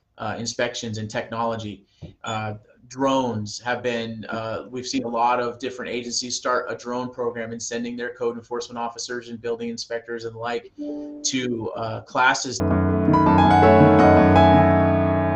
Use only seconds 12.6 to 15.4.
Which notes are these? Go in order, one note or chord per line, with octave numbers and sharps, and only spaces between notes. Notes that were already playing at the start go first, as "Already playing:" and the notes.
Already playing: F#2 D#3 A3 B4
F#2
A3
D#3
B5
F#2 A5
G#5
F#2
F#5
A3 C#5 E5
D#3
F#2 D#5 F#5
F#2
A3 E5 G#5
D#3
G#5